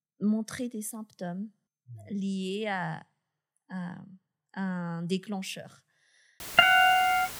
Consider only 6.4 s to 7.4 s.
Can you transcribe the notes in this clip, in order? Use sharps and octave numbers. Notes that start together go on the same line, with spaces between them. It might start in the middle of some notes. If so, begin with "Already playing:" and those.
F5 F#5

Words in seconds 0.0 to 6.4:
montrer des symptômes liés à, à un déclencheur